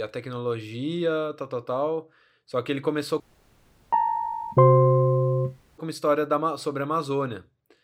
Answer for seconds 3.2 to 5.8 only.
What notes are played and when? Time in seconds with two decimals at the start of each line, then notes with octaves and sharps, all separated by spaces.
3.92 A5 A#5
4.57 C3 F#4 C5 C6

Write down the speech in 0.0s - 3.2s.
a tecnologia, tal, tal, tal só que ele começou